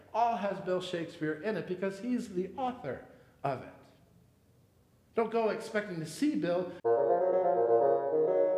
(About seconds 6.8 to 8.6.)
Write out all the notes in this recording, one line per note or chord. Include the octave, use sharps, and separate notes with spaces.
A#2
C#3
F3
F#3
F#3
F3
A#2
A#2
C#3
D#3
F#3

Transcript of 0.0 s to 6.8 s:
all has Bill Shakespeare in it because he's the author of it. Don't go expecting to see Bill.